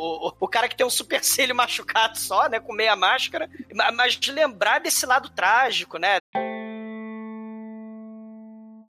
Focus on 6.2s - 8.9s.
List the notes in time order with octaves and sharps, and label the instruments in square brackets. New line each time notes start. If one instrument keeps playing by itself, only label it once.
[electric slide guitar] A3 [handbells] G4 C5 G5